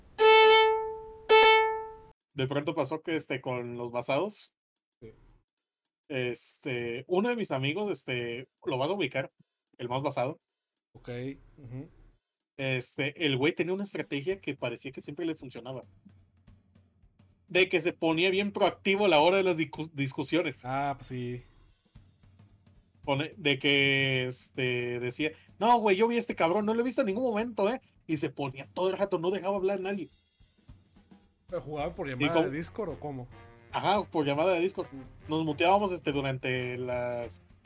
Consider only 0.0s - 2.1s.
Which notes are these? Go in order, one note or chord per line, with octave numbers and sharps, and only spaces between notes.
A4
A4